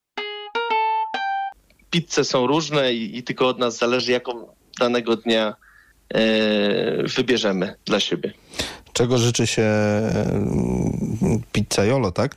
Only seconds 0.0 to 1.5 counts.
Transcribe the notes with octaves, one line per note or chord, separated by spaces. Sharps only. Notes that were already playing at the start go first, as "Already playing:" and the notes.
G#4
A#4
A4
G5